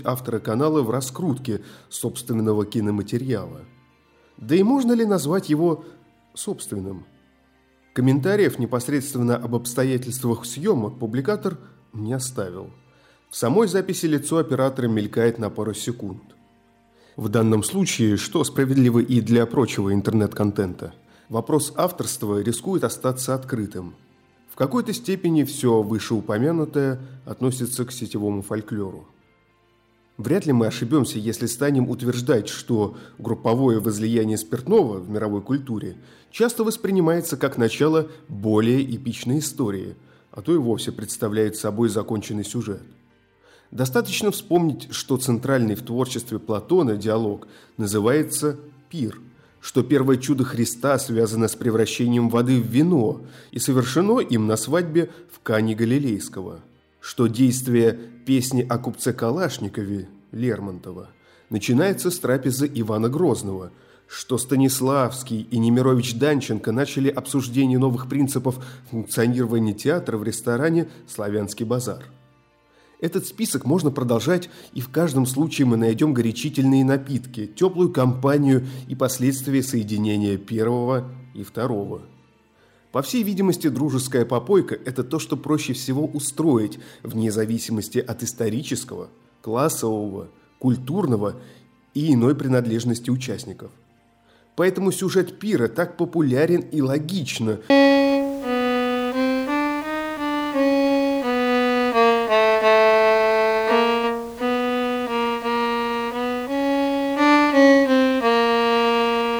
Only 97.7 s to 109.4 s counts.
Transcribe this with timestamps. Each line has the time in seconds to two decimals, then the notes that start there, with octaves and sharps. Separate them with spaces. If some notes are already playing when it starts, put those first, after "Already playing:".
Already playing: C#4
98.44 B3
99.14 C4
99.49 D4
99.84 D#4
100.19 D4
100.54 C#4
101.24 B3
101.94 A#3
102.29 A3
102.63 A3
103.68 A#3
104.39 B3
105.08 A#3
105.43 A#3
106.13 B3
106.48 C#4
107.18 D4
107.53 C#4
107.87 C4
108.22 A#3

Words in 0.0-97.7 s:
автора канала в раскрутке собственного киноматериала. Да и можно ли назвать его собственным. Комментариев непосредственно об обстоятельствах съемок публикатор не оставил. В самой записи лицо оператора мелькает на пару секунд. В данном случае, что справедливо и для прочего интернет-контента, вопрос авторства рискует остаться открытым. В какой-то степени все вышеупомянутое относится к сетевому фольклору. Вряд ли мы ошибемся, если станем утверждать, что групповое возлияние спиртного в мировой культуре часто воспринимается как начало более эпичной истории, а то и вовсе представляет собой законченный сюжет. Достаточно вспомнить, что центральный в творчестве Платона диалог называется «пир», что первое чудо Христа связано с превращением воды в вино и совершено им на свадьбе в Кане Галилейского– что действие песни о купце Калашникове Лермонтова начинается с трапезы Ивана Грозного, что Станиславский и Немирович Данченко начали обсуждение новых принципов функционирования театра в ресторане «Славянский базар». Этот список можно продолжать, и в каждом случае мы найдем горячительные напитки, теплую компанию и последствия соединения первого и второго– по всей видимости, дружеская попойка– это то, что проще всего устроить, вне зависимости от исторического, классового, культурного и иной принадлежности участников. Поэтому сюжет пира так популярен и логично,